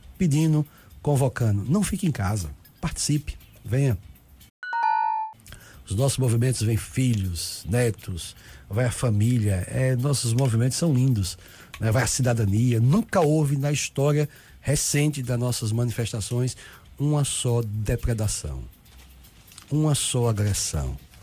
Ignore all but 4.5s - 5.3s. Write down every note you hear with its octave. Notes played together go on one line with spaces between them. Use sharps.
F#6
A#5
A5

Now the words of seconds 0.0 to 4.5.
pedindo, convocando. Não fique em casa, participe, venha.